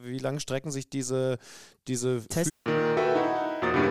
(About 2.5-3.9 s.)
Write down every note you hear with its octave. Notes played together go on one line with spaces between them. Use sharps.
A#2 D#3
F#4 A4 B4 E5 G5
D#4 E4 F#5
E2 A#2 F#4 C5 D#6 A6
G2 A#2 C#3 G3 B3 E4